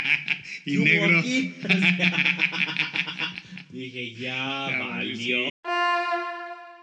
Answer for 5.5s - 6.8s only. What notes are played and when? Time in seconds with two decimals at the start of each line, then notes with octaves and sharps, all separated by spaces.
5.66 F4